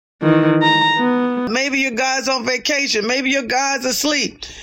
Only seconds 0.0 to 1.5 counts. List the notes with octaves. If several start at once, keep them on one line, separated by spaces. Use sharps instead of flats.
D#3 E3
A#5
B3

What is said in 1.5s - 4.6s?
Maybe your God's on vacation. Maybe your God's asleep.